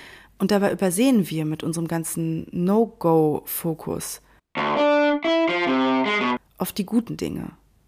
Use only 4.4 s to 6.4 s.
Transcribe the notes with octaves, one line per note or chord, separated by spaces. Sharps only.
D2
D4
E4
F3
C3
G#3
B2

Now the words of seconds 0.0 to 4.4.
Und dabei übersehen wir mit unserem ganzen No-Go-Fokus